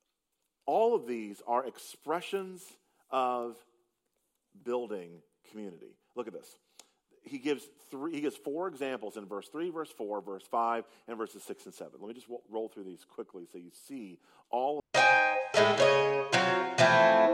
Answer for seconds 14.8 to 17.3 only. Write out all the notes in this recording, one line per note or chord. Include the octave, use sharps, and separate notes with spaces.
D#4 C5 G5 G#5
A2 G#3 A3 A4
C#3 C#5 D#5
F#3 C4 F4
E3 F3 A3 C4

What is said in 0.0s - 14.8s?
All of these are expressions of building community. Look at this he gives three he gives four examples in verse 3 verse 4 verse 5 and verses 6 and 7 let me just roll through these quickly so you see all